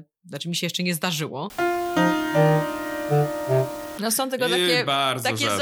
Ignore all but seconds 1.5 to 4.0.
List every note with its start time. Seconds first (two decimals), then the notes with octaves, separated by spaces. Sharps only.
1.58 F4
1.96 F3 D#4
2.35 D#3 D4
3.10 D3
3.49 C3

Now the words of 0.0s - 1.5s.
znaczy mi się jeszcze nie zdarzyło.